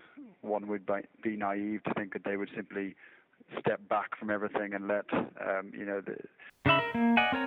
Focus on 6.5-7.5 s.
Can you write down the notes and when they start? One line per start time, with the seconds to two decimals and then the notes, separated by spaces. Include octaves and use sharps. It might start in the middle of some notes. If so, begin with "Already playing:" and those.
6.66 C#3 D4 D#4 E5 B5
6.79 A#4
6.95 A#3
7.17 D5 D#5 F#5 G#5
7.32 C4 A#4 C#5 A#5